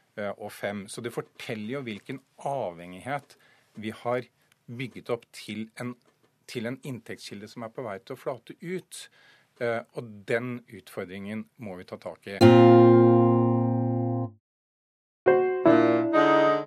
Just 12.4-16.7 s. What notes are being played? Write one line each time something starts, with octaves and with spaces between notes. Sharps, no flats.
A#2 C4 F4
F#4 C5
A#2 D4 E4
D3 G#3 D#4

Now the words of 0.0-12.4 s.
og fem. Så det forteller jo hvilken avhengighet vi har bygget opp til en, til en inntektskilde som er på vei til å flate ut. Eh, og den utfordringen må vi ta tak i.